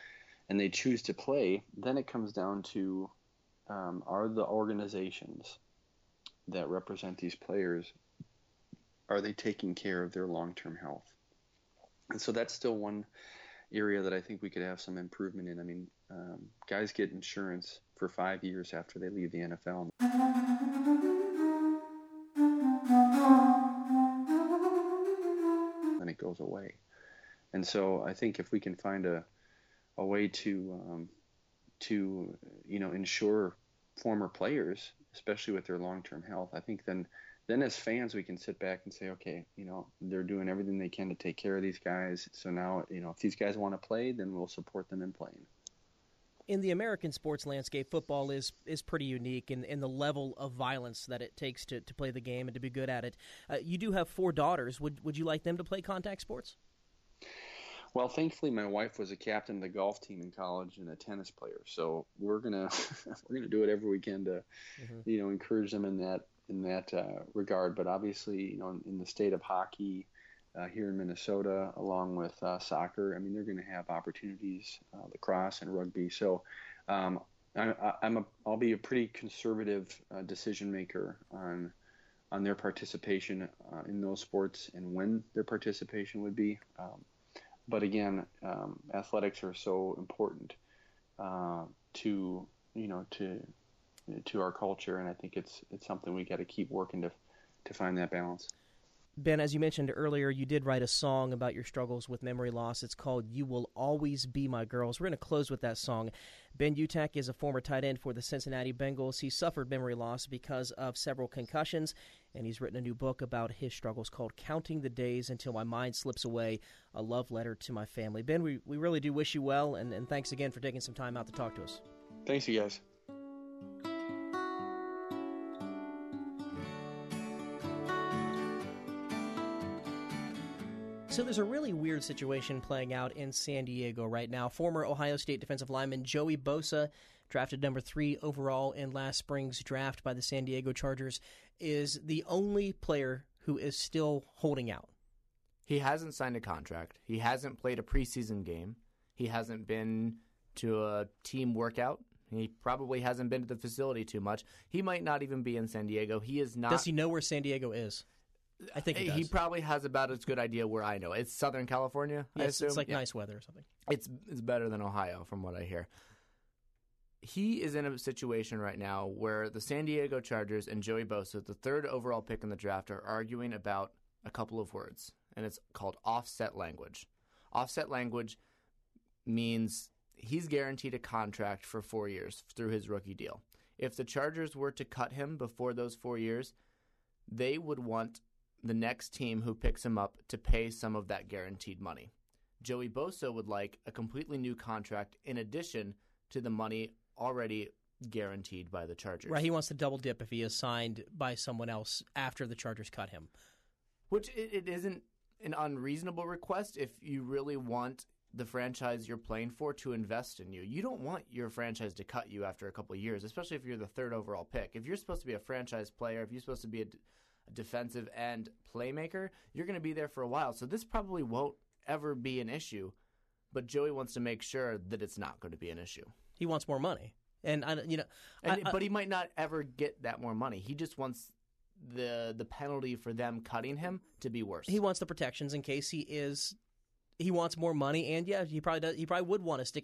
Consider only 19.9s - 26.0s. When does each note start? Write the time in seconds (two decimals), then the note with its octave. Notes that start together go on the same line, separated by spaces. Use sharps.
20.00 B3
20.12 B3
20.17 C4
20.34 B3
20.47 B3
20.59 C#4
20.72 C#4
20.84 D4
21.01 F#4
21.18 G4
21.34 D#4
22.36 D4
22.60 C4
22.86 B3
23.13 C#4
23.24 C4
23.37 B3
23.87 C4
24.28 D#4
24.37 E4
24.50 F4
24.62 F#4
24.75 F4
24.88 F#4
25.05 G4
25.22 F4
25.38 E4
25.82 D#4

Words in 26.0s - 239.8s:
then it goes away. And so I think if we can find a a way to um, to you know ensure former players, especially with their long-term health. I think then then as fans we can sit back and say, okay, you know they're doing everything they can to take care of these guys. So now you know if these guys want to play, then we'll support them in playing. In the American sports landscape, football is is pretty unique in, in the level of violence that it takes to, to play the game and to be good at it. Uh, you do have four daughters. Would would you like them to play contact sports? Well, thankfully, my wife was a captain of the golf team in college and a tennis player, so we're gonna we're gonna do whatever we can to, mm-hmm. you know, encourage them in that in that uh, regard. But obviously, you know, in, in the state of hockey uh, here in Minnesota, along with uh, soccer, I mean, they're going to have opportunities, uh, lacrosse and rugby. So, um, I, I'm a I'll be a pretty conservative uh, decision maker on on their participation uh, in those sports and when their participation would be. Um, but again, um, athletics are so important to you know to to our culture, and I think it's it's something we got to keep working to to find that balance. Ben, as you mentioned earlier, you did write a song about your struggles with memory loss. It's called You Will Always Be My Girls. We're going to close with that song. Ben Utecht is a former tight end for the Cincinnati Bengals. He suffered memory loss because of several concussions, and he's written a new book about his struggles called Counting the Days Until My Mind Slips Away A Love Letter to My Family. Ben, we, we really do wish you well, and, and thanks again for taking some time out to talk to us. Thanks, you guys. So there's a really weird situation playing out in San Diego right now. Former Ohio State defensive lineman Joey Bosa, drafted number three overall in last spring's draft by the San Diego Chargers, is the only player who is still holding out. He hasn't signed a contract. He hasn't played a preseason game. He hasn't been to a team workout. He probably hasn't been to the facility too much. He might not even be in San Diego. He is not. Does he know where San Diego is? I think he, he probably has about as good idea where I know. It's Southern California. I yes, assume. it's like Yeah. nice weather or something. It's it's better than Ohio, from what I hear. He is in a situation right now where the San Diego Chargers and Joey Bosa, the third overall pick in the draft, are arguing about a couple of words, and it's called offset language. Offset language means he's guaranteed a contract for four years through his rookie deal. If the Chargers were to cut him before those four years, they would want the next team who picks him up to pay some of that guaranteed money. Joey Bosa would like a completely new contract in addition to the money already guaranteed by the Chargers. Right, he wants to double dip if he is signed by someone else after the Chargers cut him. Which it, it isn't an unreasonable request if you really want the franchise you're playing for to invest in you. You don't want your franchise to cut you after a couple of years, especially if you're the third overall pick. If you're supposed to be a franchise player, if you're supposed to be a defensive end playmaker, you're going to be there for a while. So this probably won't ever be an issue. But Joey wants to make sure that it's not going to be an issue. He wants more money, and I, you know, And, I- but he might not ever get that more money. He just wants the the penalty for them cutting him to be worse. he wants the protections in case he is he wants more money and yeah he probably does he probably would want to stick